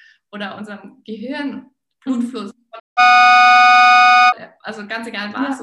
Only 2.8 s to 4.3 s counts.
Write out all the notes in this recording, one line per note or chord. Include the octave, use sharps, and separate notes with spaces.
F#5 D#6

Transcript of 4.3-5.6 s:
also ganz egal was, ja.